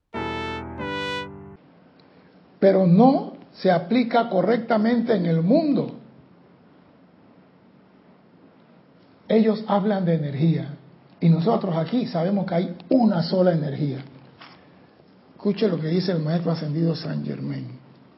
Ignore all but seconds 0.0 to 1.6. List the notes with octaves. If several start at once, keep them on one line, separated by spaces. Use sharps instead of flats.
E1 E2 B2 G3 E4 A4
G2 D3 G3 D4 B4